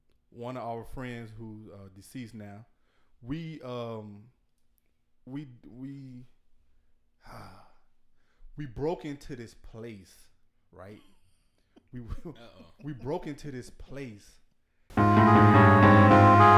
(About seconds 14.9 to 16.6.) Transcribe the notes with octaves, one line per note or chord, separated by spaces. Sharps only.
G#2 F4
A2
G#4
G#2
G2 C#5
G#2 C4
G#2 F4
G#4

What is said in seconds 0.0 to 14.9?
one of our friends who uh, deceased now we um we we we broke into this place right? We we broke into this place